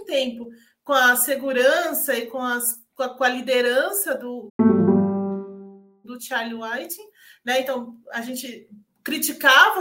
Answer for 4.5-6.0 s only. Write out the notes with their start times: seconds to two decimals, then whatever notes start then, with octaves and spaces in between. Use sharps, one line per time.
4.59 A3
4.69 G3
4.79 F3
4.88 G3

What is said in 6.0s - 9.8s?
do Charlie White, né? Então a gente criticava